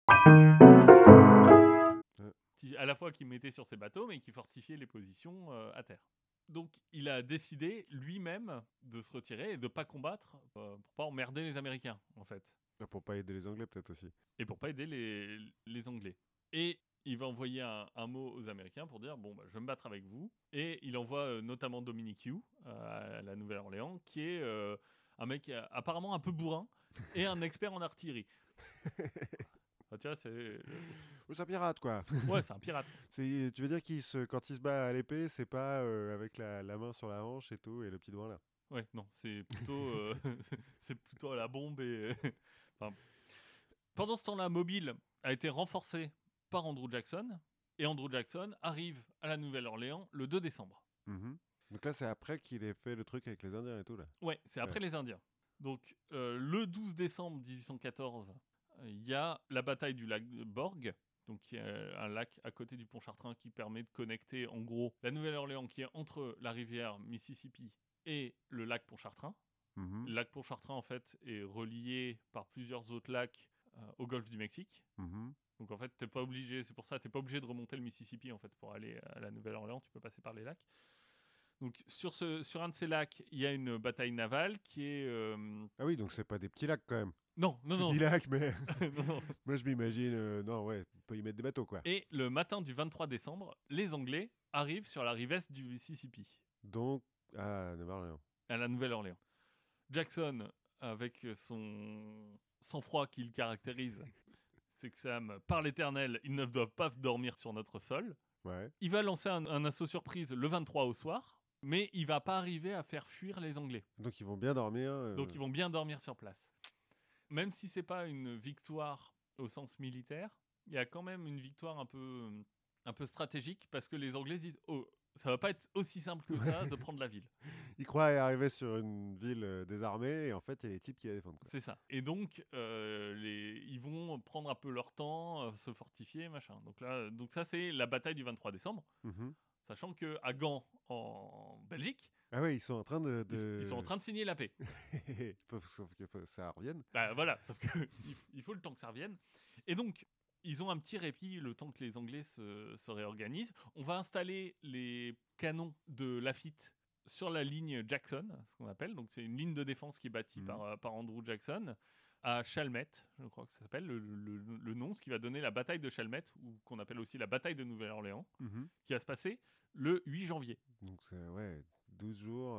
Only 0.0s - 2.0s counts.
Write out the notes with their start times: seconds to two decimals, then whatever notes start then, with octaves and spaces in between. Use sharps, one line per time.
0.09 B5 D6 G6 D#7
0.26 D#3
0.60 C3 F#3 A3 B3
0.88 F4 F#4 A#4 C5
1.06 G#2 C3 A4 B4
1.47 E4 G#4